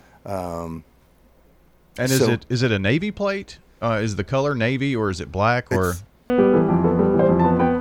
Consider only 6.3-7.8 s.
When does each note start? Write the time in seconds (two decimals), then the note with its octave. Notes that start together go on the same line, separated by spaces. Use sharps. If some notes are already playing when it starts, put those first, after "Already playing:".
Already playing: B3
6.38 G3 G4
6.53 E3 A4
6.68 F2 G4
6.84 B3 A4
6.99 G3 A4
7.14 E3
7.19 C5
7.29 F2
7.39 A5
7.44 B3
7.59 B3 G5